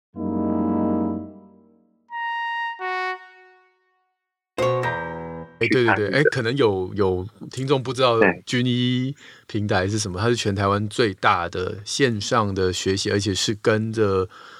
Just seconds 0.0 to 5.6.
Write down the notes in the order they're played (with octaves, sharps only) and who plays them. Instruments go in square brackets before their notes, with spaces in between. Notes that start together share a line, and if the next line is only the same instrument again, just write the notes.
[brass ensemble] F#2 G3 G#3 A#3 D#4 E4
[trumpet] A#5
F#4
[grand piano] B2 [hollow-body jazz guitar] C5 C#5
[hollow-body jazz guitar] E2 [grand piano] A#5 G6 A#6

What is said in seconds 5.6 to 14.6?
哎，对对对，哎，可能有有听众不知道军医平台是什么？它是全台湾最大的线上的学习，而且是跟着